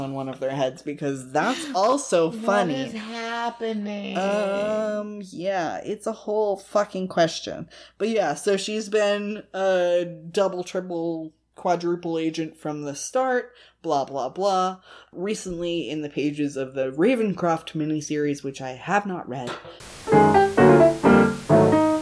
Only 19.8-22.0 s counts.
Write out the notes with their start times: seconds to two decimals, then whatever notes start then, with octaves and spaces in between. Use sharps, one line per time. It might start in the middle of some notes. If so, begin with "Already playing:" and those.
20.07 A4
20.12 F#2 D#3 G#3 G#4
20.34 G4
20.57 D2 D3 F#3 A#3 F#4
20.69 F4
20.80 E4
21.03 F2 D3 G3 A#3
21.49 G#2 D#3 F#3 A3 E4
21.72 D#4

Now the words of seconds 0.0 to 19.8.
on one of their heads because that's also funny. What is happening? Um, yeah, it's a whole fucking question. But yeah, so she's been a double, triple, quadruple agent from the start, blah, blah, blah. Recently, in the pages of the Ravencroft miniseries, which I have not read,